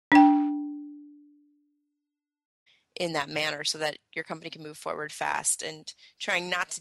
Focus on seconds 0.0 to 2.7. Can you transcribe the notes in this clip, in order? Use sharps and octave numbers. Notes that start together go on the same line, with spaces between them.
D4 G5